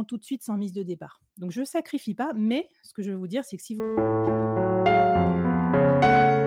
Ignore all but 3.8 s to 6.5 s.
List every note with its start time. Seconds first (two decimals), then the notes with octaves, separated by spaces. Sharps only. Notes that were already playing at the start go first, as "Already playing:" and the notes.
Already playing: A3
3.97 A2
4.27 A2
4.56 F#3
4.86 G#3 F5
5.15 F2
5.44 B3
5.73 C#3
6.02 A3 F#5